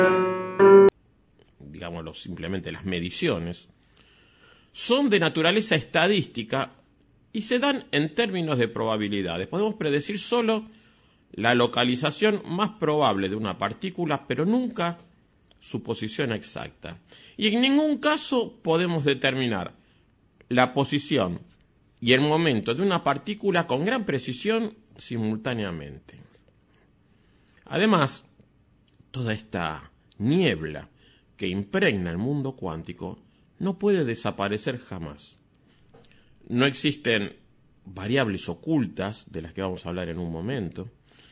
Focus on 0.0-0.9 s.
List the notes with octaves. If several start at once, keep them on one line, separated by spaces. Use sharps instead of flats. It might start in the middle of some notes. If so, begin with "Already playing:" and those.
Already playing: F#3
G3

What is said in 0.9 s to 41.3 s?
digámoslo simplemente las mediciones, son de naturaleza estadística y se dan en términos de probabilidades. Podemos predecir solo la localización más probable de una partícula, pero nunca su posición exacta. Y en ningún caso podemos determinar la posición y el momento de una partícula con gran precisión simultáneamente. Además, toda esta niebla que impregna el mundo cuántico no puede desaparecer jamás. No existen variables ocultas, de las que vamos a hablar en un momento,